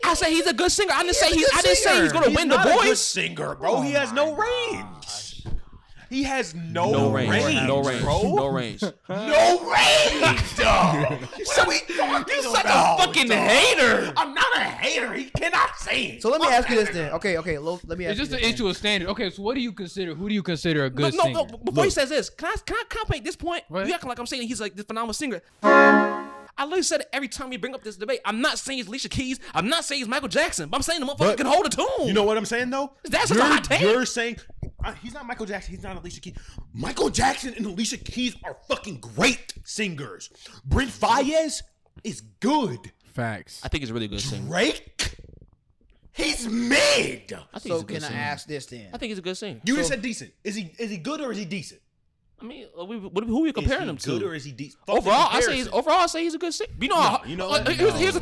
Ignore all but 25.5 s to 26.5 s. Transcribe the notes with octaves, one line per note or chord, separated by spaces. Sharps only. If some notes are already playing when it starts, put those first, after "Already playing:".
G#3 C#4 F4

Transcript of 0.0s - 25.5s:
I said he's a good singer. I didn't say He's a he's. good I didn't say he's going to He's win the not a good voice. singer, bro. Oh he has no range. He has no, No range, no range, bro. no range. No range, dog. What are we talking You're such a fucking dog? hater. I'm not a hater. He cannot sing. So let me ask you this then. Okay, okay. Lo, let me ask It's just you an issue of standard. Okay, so what do you consider? Who do you consider a good no, singer? no. Before he says this, can I can I can I make this point? What? You acting like I'm saying he's like this phenomenal singer.